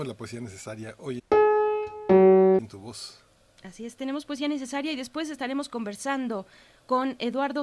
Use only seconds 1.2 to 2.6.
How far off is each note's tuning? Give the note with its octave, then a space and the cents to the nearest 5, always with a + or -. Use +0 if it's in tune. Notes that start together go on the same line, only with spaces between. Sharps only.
G#4 +35
F#3 +40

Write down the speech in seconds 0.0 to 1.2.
la poesía necesaria hoy